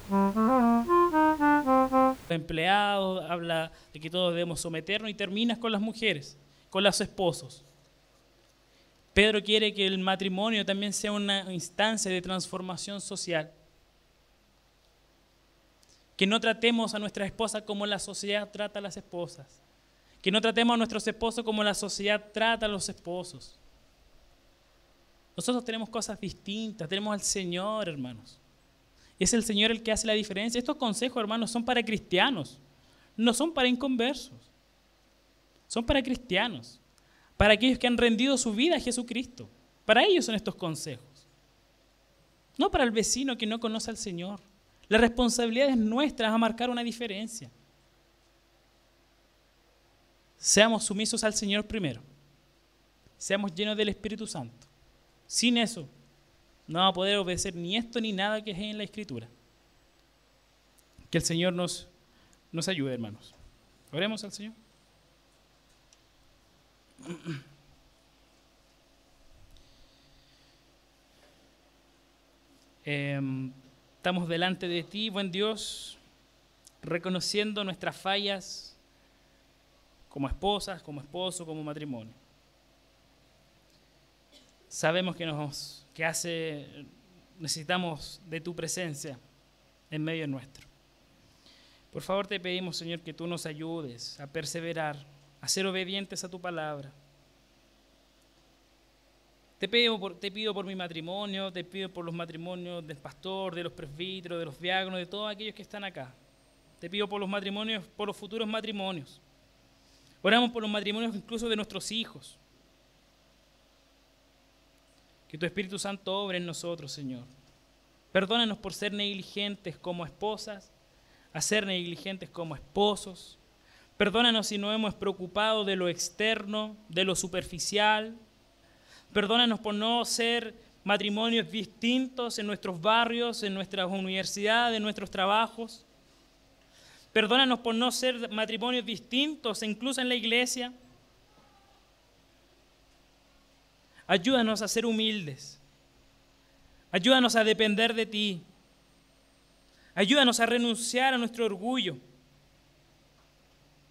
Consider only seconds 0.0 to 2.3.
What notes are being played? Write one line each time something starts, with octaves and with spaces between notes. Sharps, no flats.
G3
A3
C4
A#3
F4
D#4
D4
C4
C4